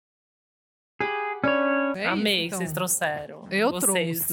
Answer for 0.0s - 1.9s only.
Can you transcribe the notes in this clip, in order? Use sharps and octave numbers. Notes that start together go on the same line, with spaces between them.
G4 G#4 F#5 B5
C#4 D4 B4 C#5